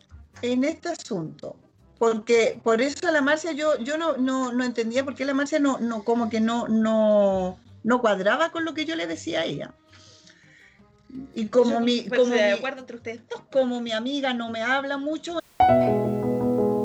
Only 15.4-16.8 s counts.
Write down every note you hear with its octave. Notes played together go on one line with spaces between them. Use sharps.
F#5
B2 E5
G#3
G#3
B3
B3
G#3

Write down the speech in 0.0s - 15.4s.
en este asunto porque por eso la Marcia yo, yo no, no, entendía por qué la Marcia no, no como que no, no, no cuadraba con lo que yo le decía a ella. Y como mi, como de acuerdo entre ustedes como mi amiga no me habla mucho,